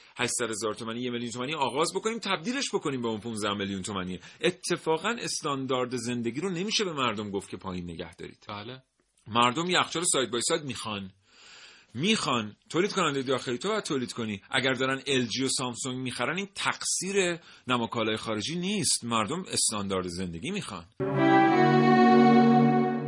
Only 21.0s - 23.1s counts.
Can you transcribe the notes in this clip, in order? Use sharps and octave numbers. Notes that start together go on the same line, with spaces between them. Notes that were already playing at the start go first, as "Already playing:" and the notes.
Already playing: C#3 G3 C#4
E4 G4
D3 A#3 C#4 F#4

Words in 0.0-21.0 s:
800 هزار تومانی یه میلیون تومانی آغاز بکنیم تبدیلش بکنیم به اون 15 میلیون تومانی. اتفاقا استاندارد زندگی رو نمیشه به مردم گفت که پایین نگه دارید. بله. مردم یخچال side by side می‌خوان. می‌خوان تولید کننده داخلی تو باید تولید کنی. اگر دارن LG و سامسونگ می‌خرن این تقصیر نماکالای خارجی نیست. مردم استاندارد زندگی می‌خوان.